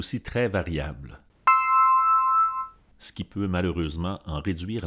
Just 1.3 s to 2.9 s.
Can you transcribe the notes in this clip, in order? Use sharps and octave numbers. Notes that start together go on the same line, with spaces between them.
C6 E6